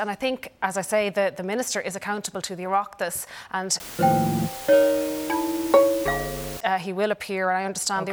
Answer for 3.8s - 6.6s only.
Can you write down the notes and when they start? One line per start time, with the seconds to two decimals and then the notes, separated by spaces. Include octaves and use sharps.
3.99 D#2 A2 F3 B4 C5 G5
4.68 D#4 A#4 C#5
5.30 E4 A5
5.74 C#5
6.05 G1 G#4 F5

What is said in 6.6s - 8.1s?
uh, he will appear. And I understand okay.